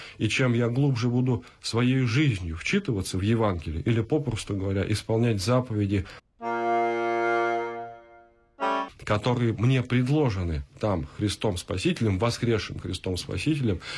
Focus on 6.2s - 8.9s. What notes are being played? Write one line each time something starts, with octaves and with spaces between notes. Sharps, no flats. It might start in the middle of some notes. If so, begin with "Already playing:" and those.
A#2 A#3
G3 A3 C#4